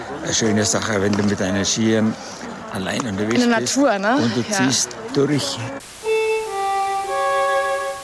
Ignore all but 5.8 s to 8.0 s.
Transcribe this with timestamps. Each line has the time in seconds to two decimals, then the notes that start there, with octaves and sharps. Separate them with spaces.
6.04 A4
6.48 G4
7.07 G4 C#5